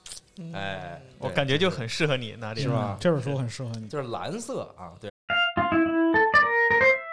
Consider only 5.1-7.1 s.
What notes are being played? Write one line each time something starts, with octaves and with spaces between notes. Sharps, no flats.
F5
F4
E4
E4
A4
D5
A#4
A#4
C5
E5